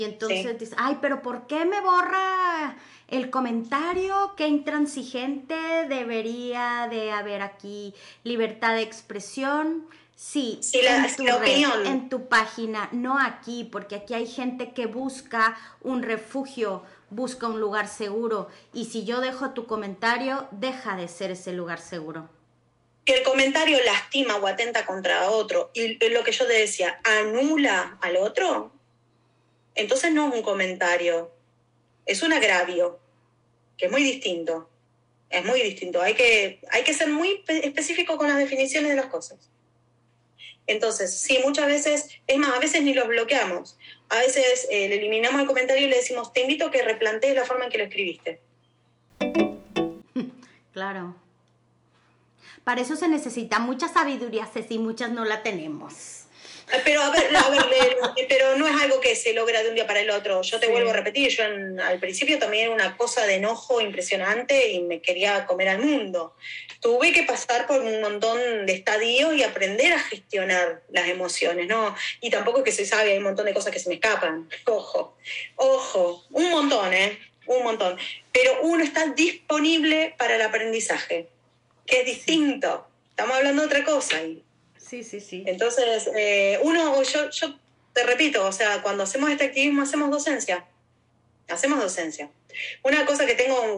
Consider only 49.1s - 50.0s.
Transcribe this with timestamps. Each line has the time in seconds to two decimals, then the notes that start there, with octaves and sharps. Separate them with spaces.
49.21 B3 D4
49.35 E4
49.39 G#2 D4 F#4
49.76 E3 F#4 A4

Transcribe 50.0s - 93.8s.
Claro. Para eso se necesita mucha sabiduría, Ceci, muchas no la tenemos. Pero a ver, pero no es algo que se logra de un día para el otro. Yo te vuelvo a repetir, yo al principio también era una cosa de enojo impresionante y me quería comer al mundo. Tuve que pasar por un montón de estadios y aprender a gestionar las emociones, ¿no? Y tampoco que se sabe, hay un montón de cosas que se me escapan. Ojo, ojo, un montón, ¿eh? Un montón. Pero uno está disponible para el aprendizaje, que es distinto. Estamos hablando de otra cosa. Y Sí, sí, sí. Entonces, eh, uno, yo, yo te repito, o sea, cuando hacemos este activismo hacemos docencia. Hacemos docencia. Una cosa que tengo